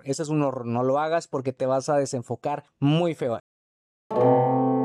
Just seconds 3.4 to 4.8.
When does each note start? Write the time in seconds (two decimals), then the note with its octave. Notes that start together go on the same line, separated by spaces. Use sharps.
4.11 A3
4.16 B2
4.21 C3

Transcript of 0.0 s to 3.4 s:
Ese es un error. No lo hagas porque te vas a desenfocar muy feo.